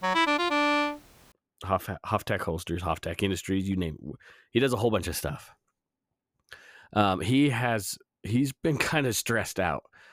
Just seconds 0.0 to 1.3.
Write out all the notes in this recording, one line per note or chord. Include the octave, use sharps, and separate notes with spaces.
F#3
E4
D4
F4
D4